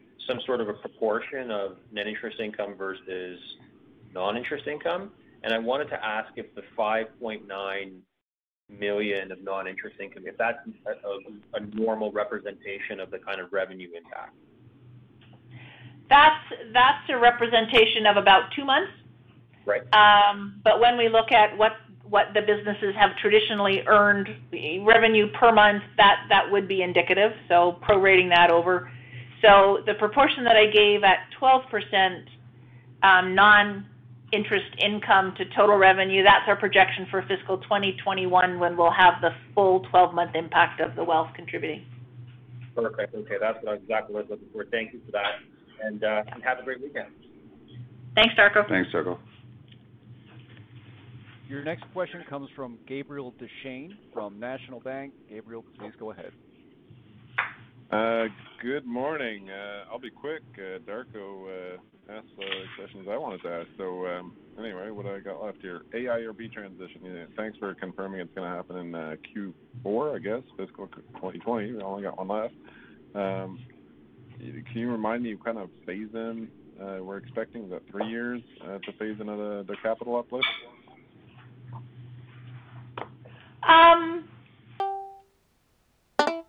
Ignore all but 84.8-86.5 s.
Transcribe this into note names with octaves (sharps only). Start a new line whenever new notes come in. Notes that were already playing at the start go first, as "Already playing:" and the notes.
Already playing: G4
D4
E4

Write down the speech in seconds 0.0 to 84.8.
some sort of a proportion of net interest income versus non-interest income, and I wanted to ask if the 5.9 million of non-interest income, if that's a, a, a normal representation of the kind of revenue impact. That's that's a representation of about two months. Right. Um, but when we look at what what the businesses have traditionally earned revenue per month, that that would be indicative. So prorating that over. So the proportion that I gave at 12% um, non-interest income to total revenue, that's our projection for fiscal 2021 when we'll have the full 12-month impact of the wealth contributing. Perfect. Okay, that's what I- exactly what I was looking for. Thank you for that, and, uh, and have a great weekend. Thanks, Darko. Thanks, Darko. Your next question comes from Gabriel Dechaine from National Bank. Gabriel, please go ahead. Uh, good morning. Uh, I'll be quick. Uh, Darko uh, asked the questions I wanted to ask. So um, anyway, what I got left here, AIRB transition. Thanks for confirming it's going to happen in uh, Q4, I guess, fiscal 2020. We only got one left. Um, can you remind me of kind of phase in? Uh, we're expecting that three years to phase in the, the capital uplift. Um,